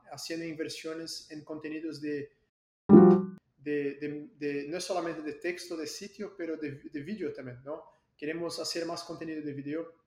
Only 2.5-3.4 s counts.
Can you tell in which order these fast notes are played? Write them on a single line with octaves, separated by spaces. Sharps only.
G3 F3 F#4